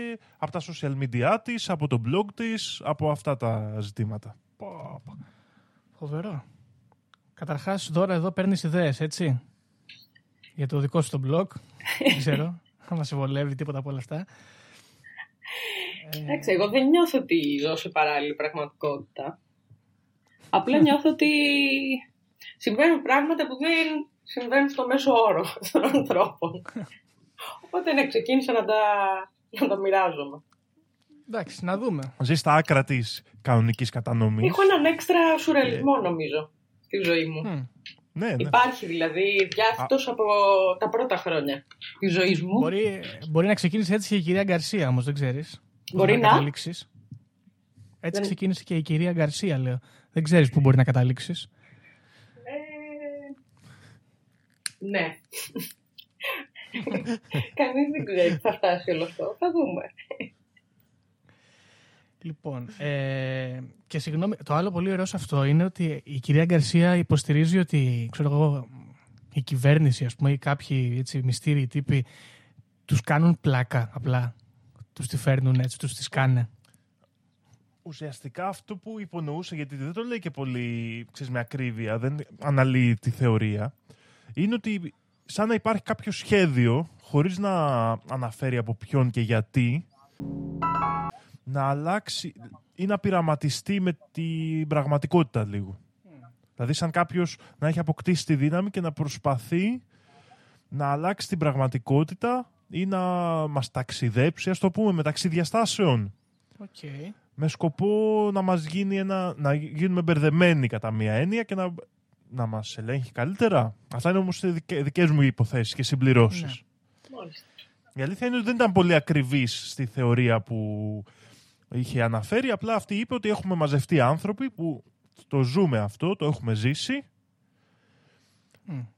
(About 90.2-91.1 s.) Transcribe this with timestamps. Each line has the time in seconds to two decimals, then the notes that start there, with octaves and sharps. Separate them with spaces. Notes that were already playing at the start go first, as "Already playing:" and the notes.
Already playing: E1 E2 C#3
90.62 B5 E6
90.75 E6
90.82 G#5 C#6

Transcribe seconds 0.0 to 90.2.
από τα social media της, από το blog της, από αυτά τα ζητήματα. Πω, πω. Φοβερό. Καταρχάς, τώρα εδώ παίρνεις ιδέες, έτσι; Για το δικό σου το blog. δεν ξέρω αν σε βολεύει τίποτα από όλα αυτά. Εντάξει, εγώ δεν νιώθω ότι ζω σε παράλληλη πραγματικότητα. Απλά νιώθω ότι συμβαίνουν πράγματα που δεν συμβαίνουν στο μέσο όρο των ανθρώπων. Οπότε ναι, ξεκίνησα να τα, να τα μοιράζομαι. Εντάξει, να δούμε. Ζεις στα άκρα της κανονικής κατανομής. Έχω έναν έξτρα σουρεαλισμό νομίζω στη ζωή μου. Μμ. Ναι, ναι. Υπάρχει δηλαδή διάθετος από τα πρώτα χρόνια της ζωής μου. Μπορεί, μπορεί να ξεκίνησε έτσι και η κυρία Γκαρσία, όμως δεν ξέρεις. Μπορεί να. καταλήξεις. Έτσι Δεν- ξεκίνησε και η κυρία Γκαρσία, λέω. Δεν ξέρεις πού μπορεί να καταλήξεις. Ε, ναι. Κανείς δεν ξέρει που θα φτάσει όλο αυτό. Θα δούμε. Λοιπόν, ε, και συγγνώμη, το άλλο πολύ ωραίο σε αυτό είναι ότι η κυρία Γκαρσία υποστηρίζει ότι, ξέρω εγώ, η κυβέρνηση, ας πούμε, ή κάποιοι έτσι, μυστήριοι τύποι, τους κάνουν πλάκα απλά. Τους τη φέρνουν έτσι, τους τη σκάνε. Ουσιαστικά αυτό που υπονοούσε, γιατί δεν το λέει και πολύ ξέρεις, με ακρίβεια, δεν αναλύει τη θεωρία, είναι ότι σαν να υπάρχει κάποιο σχέδιο, χωρίς να αναφέρει από ποιον και γιατί,